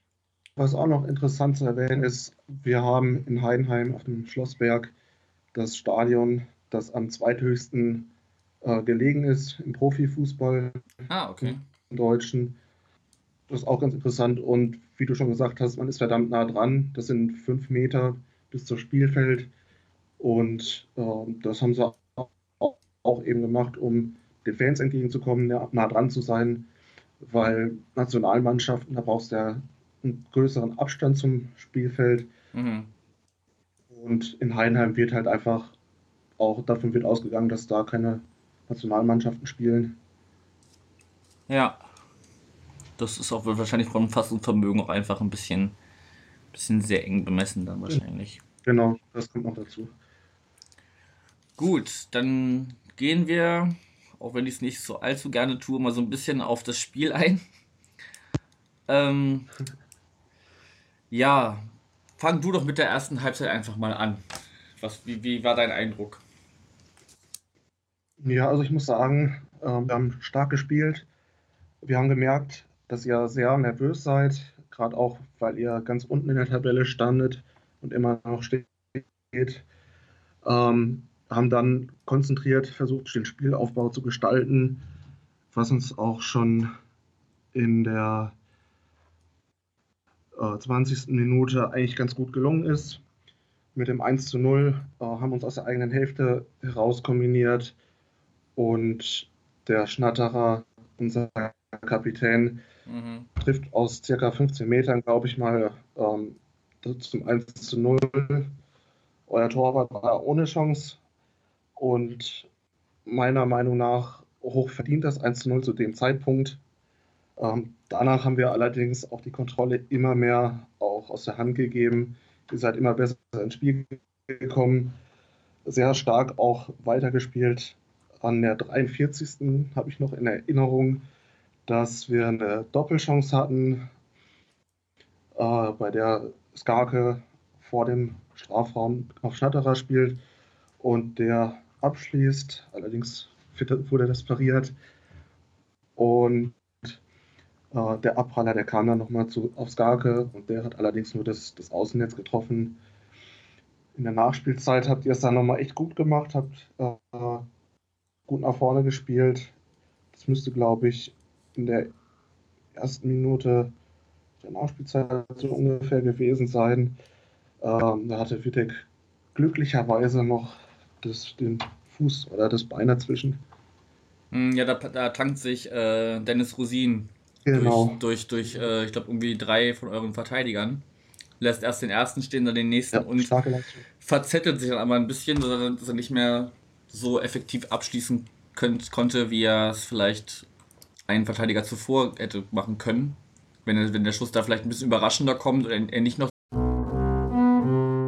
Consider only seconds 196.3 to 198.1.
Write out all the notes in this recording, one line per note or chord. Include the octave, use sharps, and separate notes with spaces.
B1
C2
B3
C3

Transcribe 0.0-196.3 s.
Was auch noch interessant zu erwähnen ist, wir haben in Heidenheim auf dem Schlossberg das Stadion, das am zweithöchsten äh, gelegen ist im Profifußball. Ah, okay. Im Deutschen. Das ist auch ganz interessant und wie du schon gesagt hast, man ist verdammt nah dran. Das sind fünf Meter bis zum Spielfeld. Und äh, das haben sie auch, auch, eben gemacht, um den Fans entgegenzukommen, nah, nah dran zu sein, weil Nationalmannschaften, da brauchst du ja einen größeren Abstand zum Spielfeld. Mhm. Und in Heinheim wird halt einfach auch davon wird ausgegangen, dass da keine Nationalmannschaften spielen. Ja. Das ist auch wahrscheinlich von Fassungsvermögen auch einfach ein bisschen, bisschen sehr eng bemessen dann wahrscheinlich. Genau, das kommt noch dazu. Gut, dann gehen wir, auch wenn ich es nicht so allzu gerne tue, mal so ein bisschen auf das Spiel ein. Ähm, ja, fang du doch mit der ersten Halbzeit einfach mal an. Was, wie, wie war dein Eindruck? Ja, also ich muss sagen, äh, wir haben stark gespielt. Wir haben gemerkt, dass ihr sehr nervös seid, gerade auch, weil ihr ganz unten in der Tabelle standet und immer noch steht. Ähm, haben dann konzentriert versucht, den Spielaufbau zu gestalten, was uns auch schon in der äh, 20. Minute eigentlich ganz gut gelungen ist. Mit dem 1 zu 0 äh, haben uns aus der eigenen Hälfte heraus kombiniert und der Schnatterer, unser Kapitän, mhm. trifft aus circa 15 Metern, glaube ich mal, ähm, zum 1 zu 0. Euer Torwart war ohne Chance und meiner Meinung nach hoch verdient das 1 zu 0 zu dem Zeitpunkt. Ähm, danach haben wir allerdings auch die Kontrolle immer mehr auch aus der Hand gegeben. Ihr seid immer besser ins Spiel gekommen, sehr stark auch weitergespielt. An der 43. habe ich noch in Erinnerung, dass wir eine Doppelchance hatten, äh, bei der Skarke vor dem Strafraum auf Schnatterer spielt und der abschließt. Allerdings wurde das pariert. Und äh, der Abpraller, der kam dann nochmal aufs Garke und der hat allerdings nur das, das Außennetz getroffen. In der Nachspielzeit habt ihr es dann nochmal echt gut gemacht, habt äh, gut nach vorne gespielt. Das müsste, glaube ich, in der ersten Minute der Nachspielzeit so ungefähr gewesen sein. Ähm, da hatte Wittek glücklicherweise noch das, den Fuß oder das Bein dazwischen. Hm, ja, da, da tankt sich äh, Dennis Rosin genau. durch, durch, durch äh, ich glaube, irgendwie drei von euren Verteidigern. Lässt erst den ersten stehen, dann den nächsten ja, und verzettelt sich dann aber ein bisschen, dass er nicht mehr so effektiv abschließen könnt, konnte, wie er es vielleicht einen Verteidiger zuvor hätte machen können. Wenn, er, wenn der Schuss da vielleicht ein bisschen überraschender kommt oder er nicht noch